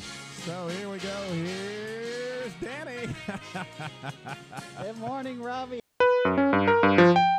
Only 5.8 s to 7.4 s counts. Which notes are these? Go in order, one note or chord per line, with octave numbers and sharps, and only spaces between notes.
B4
F#2
C#4
G2
A#4
G2
F3
G5